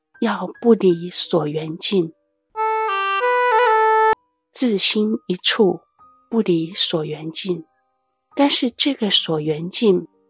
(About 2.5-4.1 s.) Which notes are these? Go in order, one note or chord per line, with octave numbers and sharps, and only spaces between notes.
A4
G4
B4
A4
B4
A4